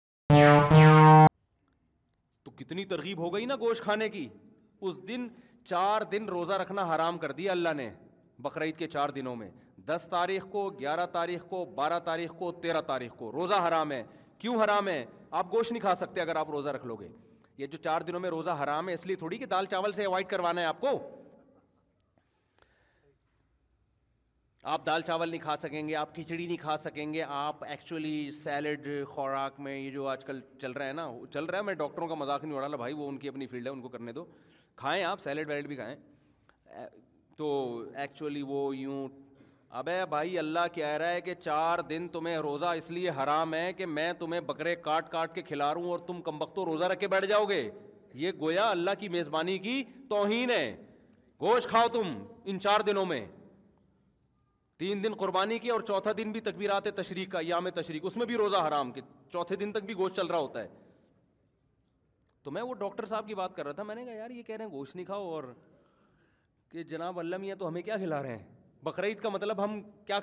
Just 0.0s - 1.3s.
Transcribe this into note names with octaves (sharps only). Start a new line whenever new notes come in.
D3
D#3